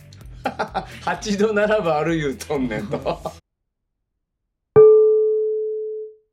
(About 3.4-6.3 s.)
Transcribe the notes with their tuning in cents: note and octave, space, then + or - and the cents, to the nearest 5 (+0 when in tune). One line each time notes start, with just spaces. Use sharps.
A4 -30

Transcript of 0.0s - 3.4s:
8度7分ある言うとんねんと。